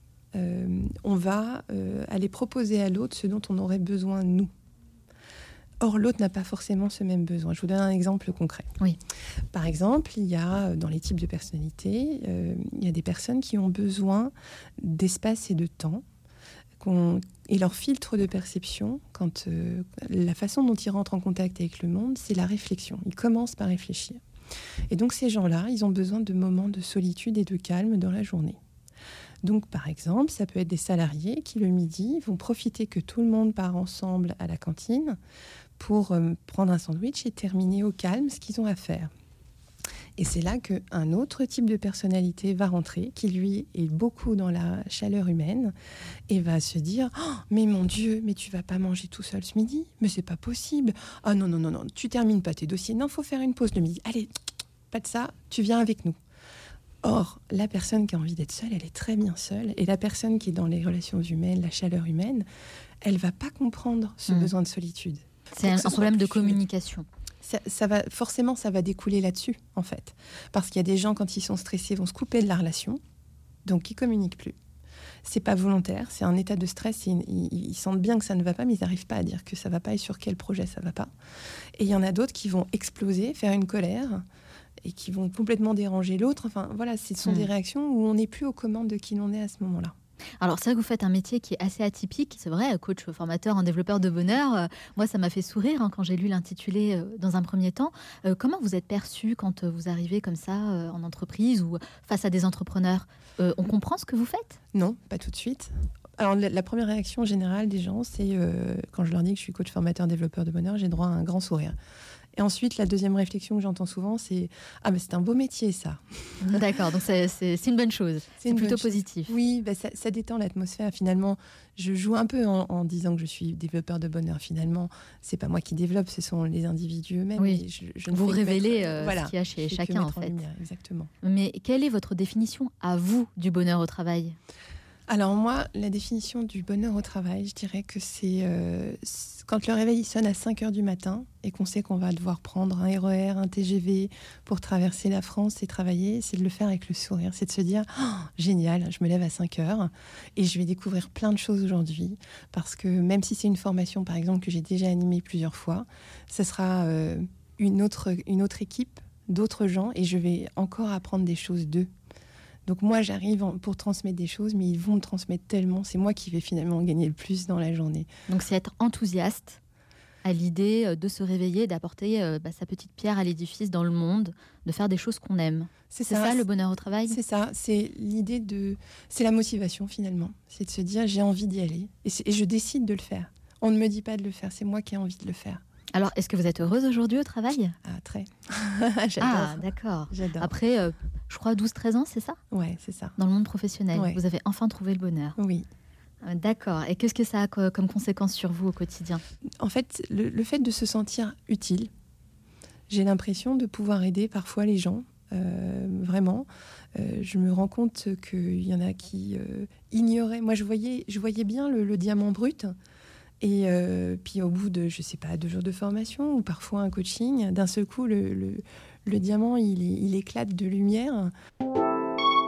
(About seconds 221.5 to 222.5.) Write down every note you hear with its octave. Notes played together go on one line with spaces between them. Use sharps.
C4
E4 G4 A4
C#6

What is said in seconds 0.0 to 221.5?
euh, on va euh, aller proposer à l'autre ce dont on aurait besoin nous. Or, l'autre n'a pas forcément ce même besoin. Je vous donne un exemple concret. Oui. Par exemple, il y a euh, dans les types de personnalités, euh, il y a des personnes qui ont besoin d'espace et de temps. et leur filtre de perception, quand euh, la façon dont ils rentrent en contact avec le monde, c'est la réflexion. Ils commencent par réfléchir. Et donc ces gens-là, ils ont besoin de moments de solitude et de calme dans la journée. Donc par exemple, ça peut être des salariés qui le midi vont profiter que tout le monde part ensemble à la cantine pour euh, prendre un sandwich et terminer au calme ce qu'ils ont à faire. Et c'est là qu'un autre type de personnalité va rentrer, qui lui est beaucoup dans la chaleur humaine, et va se dire Oh, Mais mon Dieu, mais tu vas pas manger tout seul ce midi Mais c'est pas possible Ah non, non, non, non, tu termines pas tes dossiers. Non, faut faire une pause de midi. Allez, pas de ça, tu viens avec nous. Or, la personne qui a envie d'être seule, elle est très bien seule. Et la personne qui est dans les relations humaines, la chaleur humaine, elle va pas comprendre ce Mm. besoin de solitude. C'est un, ce problème de communication. Ça, ça va, forcément, ça va découler là-dessus, en fait. Parce qu'il y a des gens, quand ils sont stressés, vont se couper de la relation, donc ils communiquent plus. C'est pas volontaire, c'est un état de stress. Ils, ils- ils sentent bien que ça ne va pas, mais ils n'arrivent pas à dire que ça va pas et sur quel projet ça va pas. Et il y en a d'autres qui vont exploser, faire une colère et qui vont complètement déranger l'autre. Enfin, voilà, ce sont Mm. des réactions où on n'est plus aux commandes de qui l'on est à ce moment-là. Alors c'est vrai que vous faites un métier qui est assez atypique, c'est vrai, coach formateur en développeur de bonheur. Euh, moi, ça m'a fait sourire hein, quand j'ai lu l'intitulé euh, dans un premier temps. Euh, comment vous êtes perçu quand vous arrivez comme ça en entreprise ou face à des entrepreneurs? On comprend ce que vous faites? Non, pas tout de suite. Alors, la, la première réaction générale des gens, c'est quand je leur dis que je suis coach formateur développeur de bonheur, j'ai droit à un grand sourire. Et ensuite, la deuxième réflexion que j'entends souvent, c'est Ah, mais c'est un beau métier, ça. D'accord, donc c'est- une bonne chose. C'est plutôt chose. positif. Oui, bah, ça, ça détend l'atmosphère. Finalement, je joue un peu en, en disant que je suis développeur de bonheur. Finalement, c'est pas moi qui développe, ce sont les individus eux-mêmes. Oui. Je- je Vous révélez mettre- euh, voilà, ce qu'il y a chez chacun en fait. lumière, exactement. Mais quelle est votre définition à vous du bonheur au travail? Alors moi, la définition du bonheur au travail, je dirais que c'est euh, quand le réveil sonne à 5 heures du matin et qu'on sait qu'on va devoir prendre un RER, un TGV pour traverser la France et travailler, c'est de le faire avec le sourire. C'est de se dire, Oh, génial, je me lève à 5 heures et je vais découvrir plein de choses aujourd'hui parce que même si c'est une formation, par exemple, que j'ai déjà animée plusieurs fois, ce sera euh, une, autre, une autre équipe, d'autres gens et je vais encore apprendre des choses d'eux. Donc moi, j'arrive pour transmettre des choses, mais ils vont me transmettre tellement. C'est moi qui vais finalement gagner le plus dans la journée. Donc c'est être enthousiaste à l'idée euh, de se réveiller, d'apporter euh, bah, sa petite pierre à l'édifice dans le monde, de faire des choses qu'on aime. C'est ça, ça le bonheur au travail? C'est ça, c'est l'idée de... C'est la motivation finalement. C'est de se dire j'ai envie d'y aller et je décide de le faire. On ne me dit pas de le faire, c'est moi qui ai envie de le faire. Alors, est-ce que vous êtes heureuse aujourd'hui au travail? Ah, très. Ah, J'adore. d'accord. J'adore. Après, euh, je crois 12-13 ans, c'est ça? Ouais, c'est ça. Dans le monde professionnel, Ouais. vous avez enfin trouvé le bonheur. Oui. Euh, D'accord. Et qu'est-ce que ça a co- comme conséquence sur vous au quotidien? En fait, le, le fait de se sentir utile, j'ai l'impression de pouvoir aider parfois les gens. euh, vraiment, Euh, je me rends compte qu'il y en a qui euh, ignoraient. Moi, je voyais, je voyais bien le, le diamant brut. Et euh, puis au bout de, je sais pas, deux jours de formation ou parfois un coaching, d'un seul coup, le, le- diamant, il, éclate de lumière.